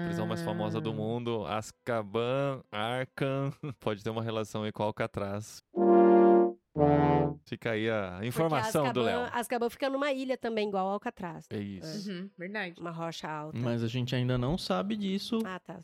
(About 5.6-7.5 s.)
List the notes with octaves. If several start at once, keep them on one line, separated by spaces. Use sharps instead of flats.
G3 A#3 C#4 D4 F4
E2 D3